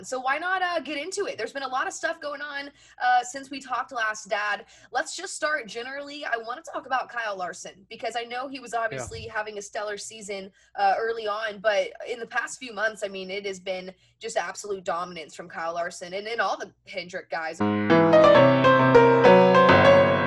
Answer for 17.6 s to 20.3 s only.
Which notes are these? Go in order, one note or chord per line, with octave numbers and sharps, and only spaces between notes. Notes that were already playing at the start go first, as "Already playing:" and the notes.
Already playing: G#2 G#3
E3
D#5
D5
C3 C#5
C5
C3
A#4
F#3 B4
C5
G1
C#5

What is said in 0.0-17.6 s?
So why not uh, get into it? There's been a lot of stuff going on uh, since we talked last, Dad. Let's just start generally. I want to talk about Kyle Larson because I know he was obviously yeah. having a stellar season uh, early on, but in the past few months, I mean, it has been just absolute dominance from Kyle Larson and, and all the Hendrick guys